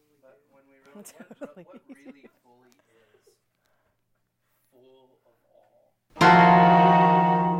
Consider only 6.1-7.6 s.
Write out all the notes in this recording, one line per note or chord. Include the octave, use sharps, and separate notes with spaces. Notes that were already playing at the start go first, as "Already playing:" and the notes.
D#3 F3 E4 F#4 A#4 B4 A5 C6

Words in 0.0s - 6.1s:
but when we really, what, Totally. what, what really fully is full of all,